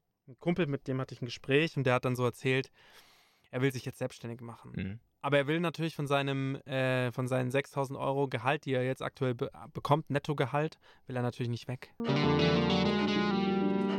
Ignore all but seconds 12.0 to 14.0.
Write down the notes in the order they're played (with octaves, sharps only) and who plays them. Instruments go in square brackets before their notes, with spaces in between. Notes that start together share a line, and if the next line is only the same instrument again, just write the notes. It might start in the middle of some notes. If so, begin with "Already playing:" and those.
Already playing: [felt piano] A#3
[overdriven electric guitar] C#3 [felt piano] G3
[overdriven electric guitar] D3
[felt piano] F2
[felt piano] D3 [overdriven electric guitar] E3
[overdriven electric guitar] F3 [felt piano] A#3
[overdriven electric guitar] F#3 [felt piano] G3
[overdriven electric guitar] G#3 [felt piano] F#4
[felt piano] D4
[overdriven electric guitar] G#3
[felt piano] F3
[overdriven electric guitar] G3 [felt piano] A#3
[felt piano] F#4
D4
A#3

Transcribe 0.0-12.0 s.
ein Kumpel, mit dem hatte ich ein Gespräch und der hat dann so erzählt, er will sich jetzt selbstständig machen. Mhm. Aber er will natürlich von seinem, äh, von seinen 6000 Euro Gehalt, die er jetzt aktuell be bekommt, Nettogehalt, will er natürlich nicht weg.